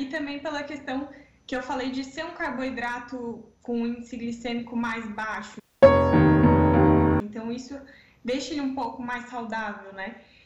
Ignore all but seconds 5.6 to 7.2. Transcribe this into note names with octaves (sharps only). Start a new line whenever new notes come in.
F1 C#5
D#2 D#3
F1
D#2 D#3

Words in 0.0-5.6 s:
E também pela questão que eu falei de ser um carboidrato com índice glicêmico mais baixo.